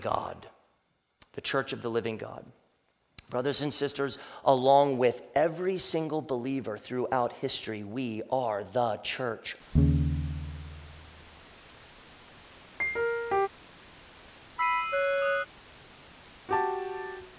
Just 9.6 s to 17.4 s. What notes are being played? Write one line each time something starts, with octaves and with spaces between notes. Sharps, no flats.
D#2 C#3
C7
A#4
G4
B5 E6 C7 D#7
C#5 F#6 C7
D#6 F#6
F#4 G4 A5